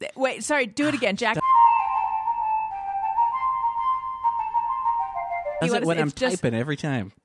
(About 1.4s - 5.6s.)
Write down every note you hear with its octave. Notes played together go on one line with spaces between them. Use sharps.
C6
A#5
A5
G5
A5
A#5
A5
G5
G5
A5
A#5
C6
A#5
C6
A#5
A5
A#5
C6
A#5
G5
F5
F5
D5